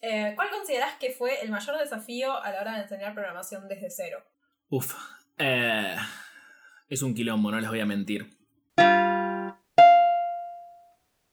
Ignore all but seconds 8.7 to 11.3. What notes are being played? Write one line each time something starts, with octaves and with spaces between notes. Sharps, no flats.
G3 F4
F5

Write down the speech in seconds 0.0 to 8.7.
Eh, ¿Cuál consideras que fue el mayor desafío a la hora de enseñar programación desde cero? Uf, es un quilombo, no les voy a mentir.